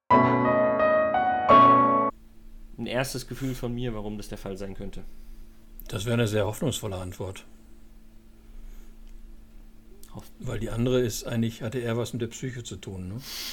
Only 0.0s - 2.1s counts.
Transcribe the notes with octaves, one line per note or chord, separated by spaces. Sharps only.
B2 A3 C#4 B5
D#5
D#5
F#5
B2 A3 C#4 C#6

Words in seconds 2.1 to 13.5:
ein erstes Gefühl von mir, warum das der Fall sein könnte. Das wäre eine sehr hoffnungsvolle Antwort. Weil die andere ist eigentlich, hatte eher was mit der Psyche zu tun. Ne?